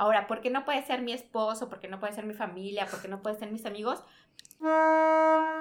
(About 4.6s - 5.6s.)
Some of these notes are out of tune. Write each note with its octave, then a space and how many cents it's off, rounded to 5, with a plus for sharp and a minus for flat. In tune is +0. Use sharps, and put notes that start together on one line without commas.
D#4 +35